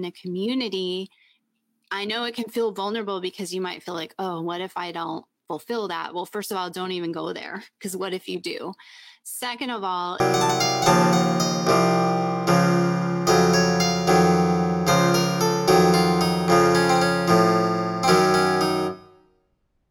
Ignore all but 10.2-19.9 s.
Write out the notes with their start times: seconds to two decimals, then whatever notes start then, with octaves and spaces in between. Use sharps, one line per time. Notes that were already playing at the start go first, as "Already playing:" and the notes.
Already playing: C2 C3 F#3
10.34 F#5
10.41 A5
10.50 F#5
10.60 F5
10.82 F#5
10.86 D#2 C#3 F3 A5
11.13 F#5
11.40 D#5
11.67 C2 C3 F3
12.47 C#2 C#3 F3
13.27 F2 C#3 F#3 D#5
13.54 C#5
13.80 F5
14.07 F2 D#3 F#3
14.87 C#2 C#3 F3 C5
15.14 A#4
15.41 A4
15.68 F2 D#3 F#3 F#4
15.94 F4
16.21 D#4
16.48 F2 C#3 F3
16.75 C#4
16.89 C4
17.02 C#4
17.28 A2 F3
18.03 C4
18.08 F#2 D#3 F#3 C#4
18.34 C#4
18.61 D#4